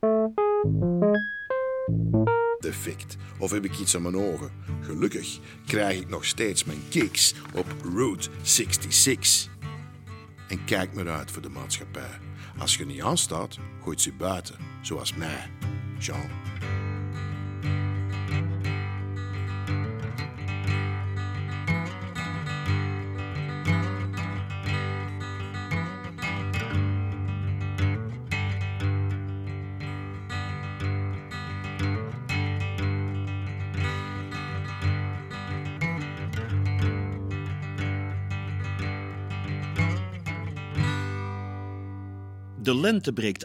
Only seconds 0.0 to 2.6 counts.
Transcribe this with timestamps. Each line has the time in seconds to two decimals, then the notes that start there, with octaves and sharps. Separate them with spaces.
0.03 A3
0.38 G#4
0.64 G#1
0.82 F3
1.02 G#3
1.15 G#6
1.50 C5
1.88 A1
2.14 A2
2.27 A#4